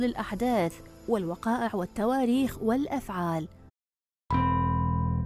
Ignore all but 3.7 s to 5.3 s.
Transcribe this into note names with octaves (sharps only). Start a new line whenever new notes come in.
E1 C4 B5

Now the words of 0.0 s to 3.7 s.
للأحداث والوقائع والتواريخ والأفعال.